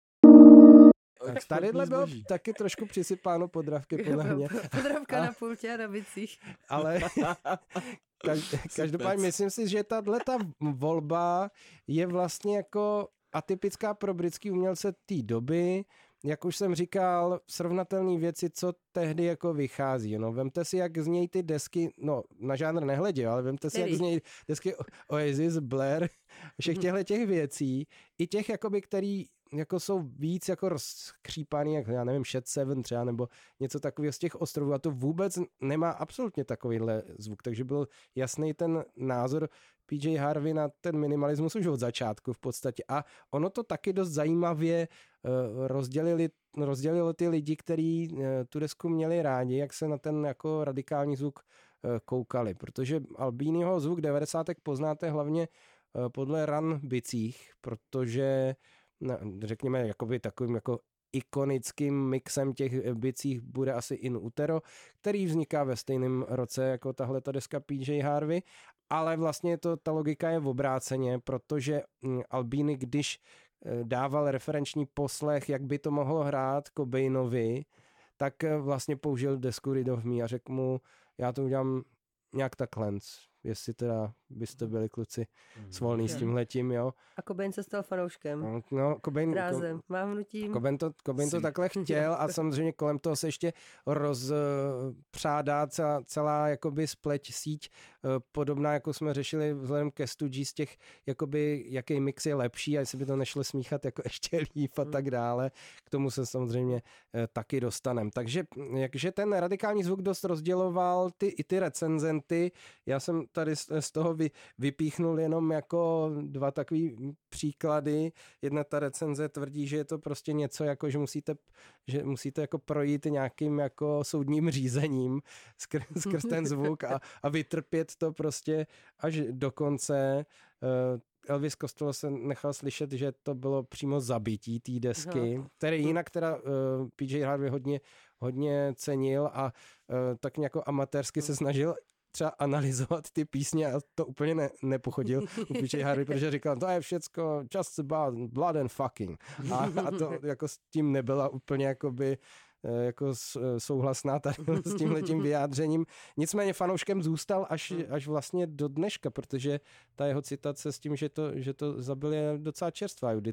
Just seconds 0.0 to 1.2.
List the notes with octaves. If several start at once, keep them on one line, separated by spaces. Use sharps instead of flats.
A#3 D4 D#4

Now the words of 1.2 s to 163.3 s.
Tadyhle bylo taky trošku přisypáno podravky podle mě. Podravka na pultě a na bicích. ale kaž- každopádně myslím si, že tahle ta volba je vlastně jako atypická pro britský umělce té doby, jak už jsem říkal, srovnatelné věci, co tehdy jako vychází. No, vemte si, jak znějí ty desky, no, na žánr nehledě, ale vemte si, jak Který? znějí desky Oasis, Blair, všech těchto těch věcí, i těch, jakoby, který jako jsou víc jako rozkřípaný, jak já nevím, Shed Seven třeba, nebo něco takového z těch ostrovů a to vůbec nemá absolutně takovýhle zvuk, takže byl jasný ten názor PJ Harvey na ten minimalismus už od začátku v podstatě a ono to taky dost zajímavě uh, rozdělili rozdělilo ty lidi, kteří uh, tu desku měli rádi, jak se na ten jako radikální zvuk uh, koukali, protože Albínyho zvuk 90. poznáte hlavně podle ran bicích, protože řekněme, jakoby takovým jako ikonickým mixem těch bicích bude asi In Utero, který vzniká ve stejném roce jako tahle ta deska PJ Harvey, ale vlastně to, ta logika je v obráceně, protože mm, Albini, když eh, dával referenční poslech, jak by to mohlo hrát Cobainovi, tak eh, vlastně použil desku Rid of Me a řekl mu, já to udělám nějak takhle, jestli teda byste byli kluci svolní s tímhletím, jo. A Cobain se stal fanouškem. No, No, Cobain, Rázem, mávnutím. Cobain to, Cobain to Si- takhle chtěl a samozřejmě kolem toho se ještě rozpřádá celá, celá jakoby spleť síť eh, podobná, jako jsme řešili vzhledem ke studii z těch, jakoby, jaký mix je lepší a jestli by to nešlo smíchat jako ještě líp a tak dále. K tomu se samozřejmě eh, taky dostanem. Takže jakže ten radikální zvuk dost rozděloval ty, i ty recenzenty. Já jsem tady z, z toho vy, vypíchnul jenom jako dva takový příklady. Jedna ta recenze tvrdí, že je to prostě něco jako, že musíte, že musíte jako projít nějakým jako soudním řízením skrz, skrz ten zvuk a, a vytrpět to prostě až do konce. Eh, Elvis Costello se nechal slyšet, že to bylo přímo zabití té desky, No. které jinak teda uh, PJ Harvey hodně, hodně cenil a uh, tak nějak amatérsky se snažil třeba analyzovat ty písně a to úplně ne, nepochodil u PJ Harvey, protože říkal, to je všecko just about blood and fucking. A, a to jako s tím nebyla úplně jakoby jako s- souhlasná tady s tímhletím vyjádřením. Nicméně fanouškem zůstal až, až vlastně do dneška, protože ta jeho citace s tím, že to, že to zabil je docela čerstvá, Judy.